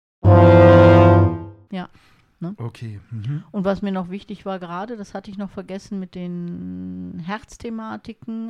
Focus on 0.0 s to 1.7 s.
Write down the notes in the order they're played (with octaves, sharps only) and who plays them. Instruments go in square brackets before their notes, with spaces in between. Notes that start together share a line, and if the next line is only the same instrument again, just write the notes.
[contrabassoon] E2 [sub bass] G2 [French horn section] F3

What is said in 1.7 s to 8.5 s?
Ja. Ne? Okay. Mhm. Und was mir noch wichtig war gerade, das hatte ich noch vergessen mit den Herzthematiken,